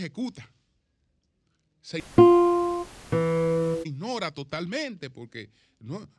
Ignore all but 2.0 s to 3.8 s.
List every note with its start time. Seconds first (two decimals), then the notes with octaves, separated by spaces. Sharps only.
2.18 F4
3.12 E3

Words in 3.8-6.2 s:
ignora totalmente, porque no,